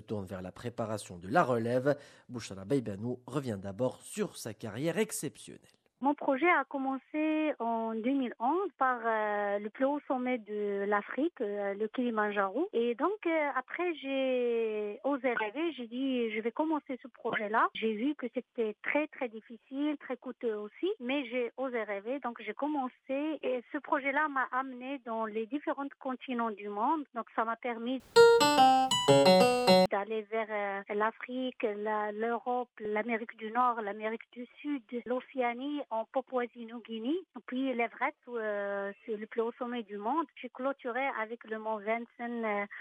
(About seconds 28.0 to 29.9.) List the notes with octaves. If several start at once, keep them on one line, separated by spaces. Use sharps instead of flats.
A#4
D4
C4
B5
C#3
F#3
B3
F#3